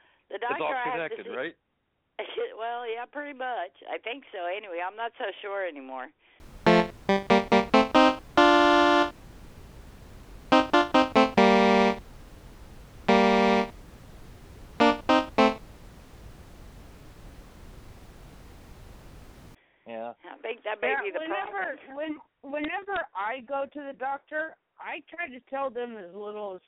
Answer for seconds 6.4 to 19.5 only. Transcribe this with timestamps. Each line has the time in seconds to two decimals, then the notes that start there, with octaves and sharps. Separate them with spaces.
6.67 F3 A3
7.09 G3
7.30 G3 A#3
7.52 G3 A#3
7.74 A3 C4
7.95 C4 D#4
8.37 D4 F4
10.52 C4 D#4
10.73 D4 F4
10.94 C4 D#4
11.16 A3 C4
11.37 G3 A#3
13.09 G3 A#3
14.80 A#3 D4
15.09 C4 D#4
15.38 A3 C4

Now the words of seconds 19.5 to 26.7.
Yeah. I think that may Yeah, be the whenever problem. when whenever I go to the doctor, I try to tell them as little as